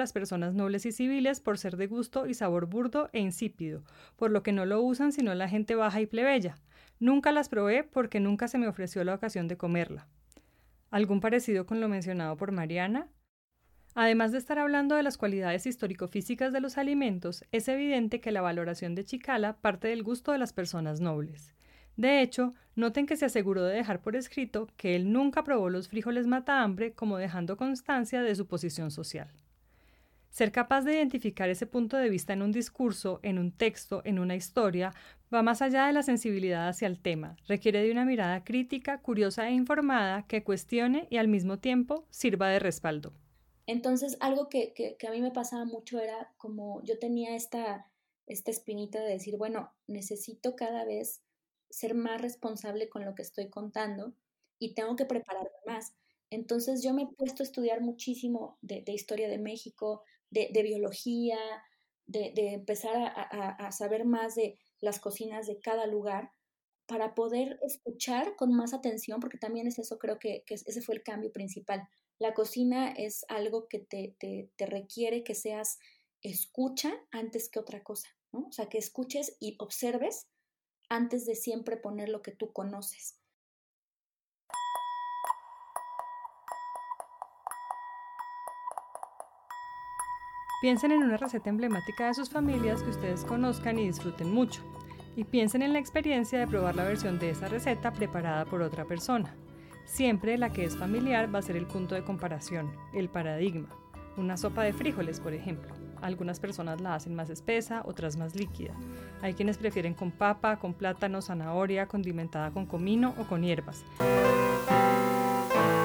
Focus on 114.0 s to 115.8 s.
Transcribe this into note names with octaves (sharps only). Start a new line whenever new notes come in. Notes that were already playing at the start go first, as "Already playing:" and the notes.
Already playing: C2 B2 G3 B3
D5
C5
B2 G3 C4
C5
A2 E3 A3 D5